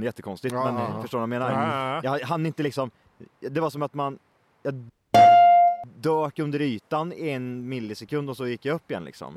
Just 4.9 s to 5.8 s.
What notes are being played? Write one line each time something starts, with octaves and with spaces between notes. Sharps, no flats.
F5